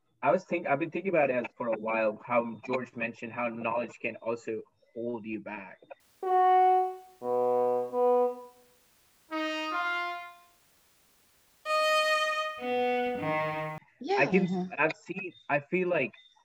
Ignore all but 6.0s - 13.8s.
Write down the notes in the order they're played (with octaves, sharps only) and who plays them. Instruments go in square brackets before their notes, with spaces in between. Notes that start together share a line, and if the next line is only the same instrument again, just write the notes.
[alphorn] F#4
B2
B3
[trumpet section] D#4
F4
[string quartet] D#5
B3
D#3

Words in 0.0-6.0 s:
I was think I've been thinking about it for a while. How George mentioned how knowledge can also hold you back.